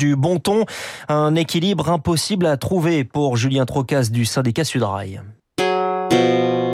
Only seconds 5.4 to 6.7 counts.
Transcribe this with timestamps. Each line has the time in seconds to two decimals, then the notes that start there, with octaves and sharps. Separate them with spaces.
5.58 F#3 G#4
6.11 B2 F3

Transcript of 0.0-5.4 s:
du bon ton, un équilibre impossible à trouver pour Julien Trocas du syndicat Sudrail.